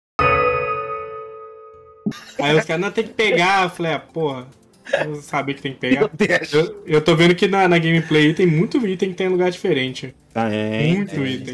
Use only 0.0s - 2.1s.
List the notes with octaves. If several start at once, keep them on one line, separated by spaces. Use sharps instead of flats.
A4 B4 C#5 D#6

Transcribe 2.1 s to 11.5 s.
Aí os caras, não, tem que pegar. Eu falei, ah, porra, eu sabia que tem que pegar. Eu, eu tô vendo que na, na gameplay tem muito item que tem em lugar diferente. Tá, é. Muito item.